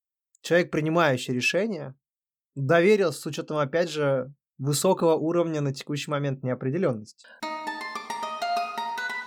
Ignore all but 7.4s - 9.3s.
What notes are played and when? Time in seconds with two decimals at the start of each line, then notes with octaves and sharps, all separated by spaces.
7.43 D#4
7.67 A5
7.81 C6
7.95 D6
8.10 A#5
8.23 D#5
8.42 F5
8.57 D#6
8.78 A#5
8.98 B4
9.09 B5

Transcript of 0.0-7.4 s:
человек, принимающий решение, доверился с учетом, опять же, высокого уровня на текущий момент неопределенности?